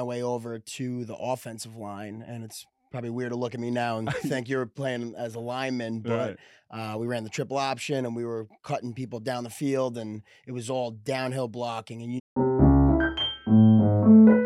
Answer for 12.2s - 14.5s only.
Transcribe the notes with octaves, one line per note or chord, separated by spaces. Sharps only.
C3
C#2
E4
G6
G7
A2
G#2
A3
B4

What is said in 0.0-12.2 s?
way over to the offensive line. And it's probably weird to look at me now and think you're playing as a lineman, but Right. uh, we ran the triple option and we were cutting people down the field, and it was all downhill blocking, and you